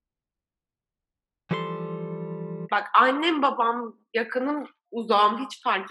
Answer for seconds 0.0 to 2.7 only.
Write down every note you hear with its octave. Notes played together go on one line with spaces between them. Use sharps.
E3 F3 G3 A4 C#5 C6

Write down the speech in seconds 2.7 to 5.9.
bak annem babam yakınım uzağım hiç fark